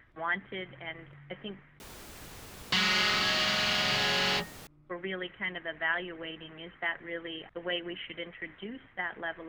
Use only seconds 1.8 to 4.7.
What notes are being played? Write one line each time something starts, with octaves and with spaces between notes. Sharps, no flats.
F#3 G#3